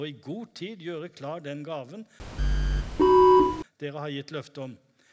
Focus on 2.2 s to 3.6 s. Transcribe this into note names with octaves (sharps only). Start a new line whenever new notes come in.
G1
D#4 F#4 B5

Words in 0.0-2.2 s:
i god tid gjøre klar den gaven